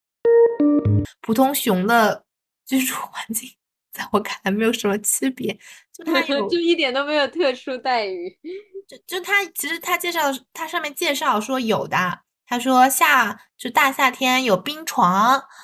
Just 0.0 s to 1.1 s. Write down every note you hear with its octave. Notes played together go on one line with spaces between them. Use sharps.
A#4
D4
G#2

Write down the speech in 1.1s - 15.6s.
普通熊的居住环境，在我看来没有什么区别，就它 有就一点都没有特殊待遇。就就它其实它介绍它上面介绍说有的，他说夏就大夏天有冰床，